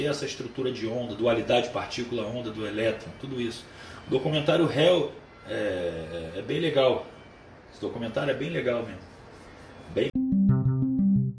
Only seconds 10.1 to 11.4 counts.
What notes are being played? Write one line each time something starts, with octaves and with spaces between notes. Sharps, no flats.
C4
G3
C3
C3
C4
G3
C3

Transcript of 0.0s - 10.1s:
é essa estrutura de onda, dualidade partícula-onda do elétron, tudo isso. O documentário Hell é, é, bem legal. Esse documentário é bem legal mesmo. Bem